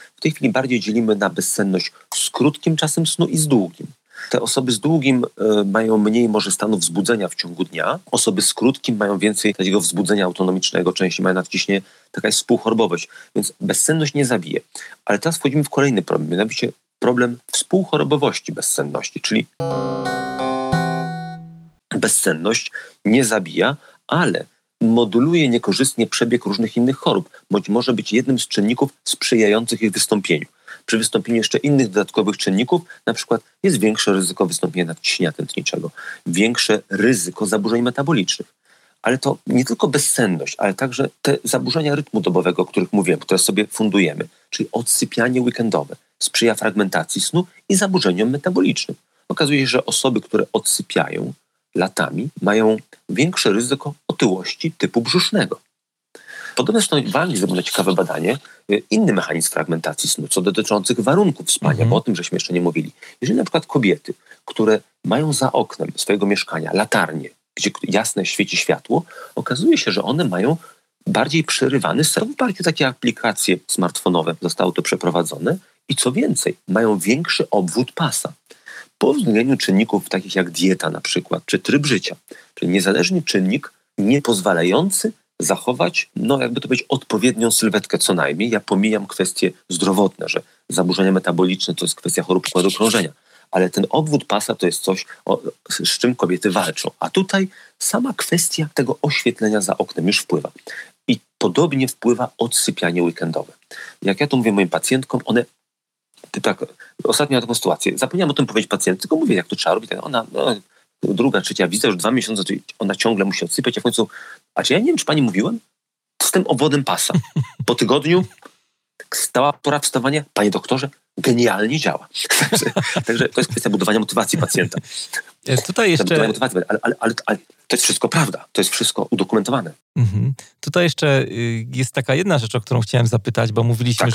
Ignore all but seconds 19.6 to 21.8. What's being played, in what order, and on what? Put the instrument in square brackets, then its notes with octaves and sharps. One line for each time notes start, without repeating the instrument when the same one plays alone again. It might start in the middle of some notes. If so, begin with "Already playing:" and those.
Already playing: [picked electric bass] C#3 [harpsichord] E3
[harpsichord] C2
F#4
C3
[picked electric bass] E3 [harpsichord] F#4